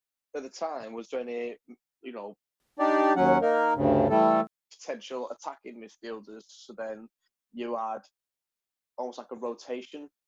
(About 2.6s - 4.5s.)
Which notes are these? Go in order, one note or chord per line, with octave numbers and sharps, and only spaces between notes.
D4 D#4 G4 D5
D#2 F#3 C#4 F#5
A#3 D#4 A#4
D2 G2 C#3
E3 G3 A3 A4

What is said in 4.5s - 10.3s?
potential attacking midfielders? So then you add almost like a rotation.